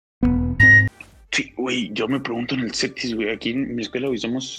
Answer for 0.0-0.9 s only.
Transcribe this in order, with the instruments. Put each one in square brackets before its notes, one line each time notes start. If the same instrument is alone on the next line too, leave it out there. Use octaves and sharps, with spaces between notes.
[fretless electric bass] E1 D#2 B3
[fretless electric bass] G#2 C4 [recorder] A#6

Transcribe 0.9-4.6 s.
Sí, güey, yo me pregunto en el CETIS, güey, aquí en mi escuela, güey, somos